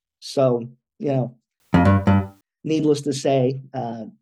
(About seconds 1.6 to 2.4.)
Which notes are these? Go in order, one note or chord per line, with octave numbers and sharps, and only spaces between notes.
F2
G2
G2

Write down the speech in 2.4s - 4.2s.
needless to say, uh,